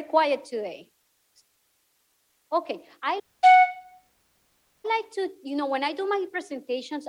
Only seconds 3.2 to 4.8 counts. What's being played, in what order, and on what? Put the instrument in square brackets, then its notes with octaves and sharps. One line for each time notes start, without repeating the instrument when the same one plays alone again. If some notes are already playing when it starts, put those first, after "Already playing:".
[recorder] F#5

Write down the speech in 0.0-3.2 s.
quiet today. Okay, I